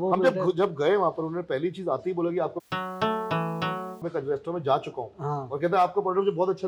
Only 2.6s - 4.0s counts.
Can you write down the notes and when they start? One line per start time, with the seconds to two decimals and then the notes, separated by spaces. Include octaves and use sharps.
2.72 F#3
3.02 A3
3.31 E3
3.62 F#3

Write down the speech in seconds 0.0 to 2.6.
वो हम जब जब गए वहाँ पर उन्होंने पहली चीज़ आती ही बोला कि आपको